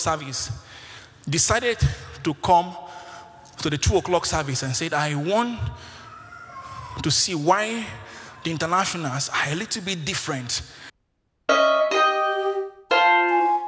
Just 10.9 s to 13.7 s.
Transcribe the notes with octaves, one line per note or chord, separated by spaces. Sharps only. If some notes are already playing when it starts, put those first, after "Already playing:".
C#4 D#5 E5
G4 D#5 G5
F4 C5 A5
G#5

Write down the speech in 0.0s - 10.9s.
service decided to come to the 2 o'clock service and said, I want to see why the internationals are a little bit different